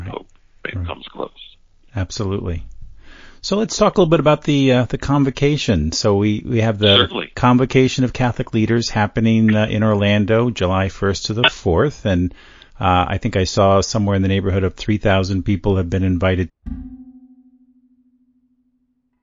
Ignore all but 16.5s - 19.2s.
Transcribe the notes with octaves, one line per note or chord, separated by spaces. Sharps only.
B3 C4